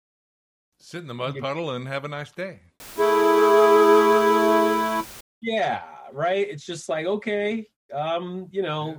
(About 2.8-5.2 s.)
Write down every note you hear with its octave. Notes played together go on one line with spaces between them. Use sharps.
A3 E4 G#4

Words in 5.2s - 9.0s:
Yeah, right. It's just like okay, um, you know, yeah.